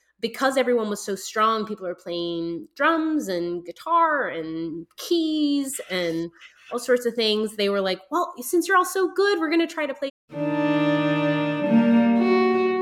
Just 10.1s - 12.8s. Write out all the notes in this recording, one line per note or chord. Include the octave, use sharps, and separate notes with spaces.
D#3 D4
G3 A#3
F#4